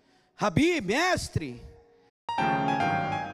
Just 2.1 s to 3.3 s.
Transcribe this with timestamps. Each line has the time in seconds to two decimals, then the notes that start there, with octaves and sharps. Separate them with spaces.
2.29 A#5
2.38 D#2 C#3 F3 A3 C#4 G5 A5
2.68 G#5
2.80 G#1 G2 D#3 F#3 F5 G5
3.12 G#5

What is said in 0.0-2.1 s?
Rabi, mestre,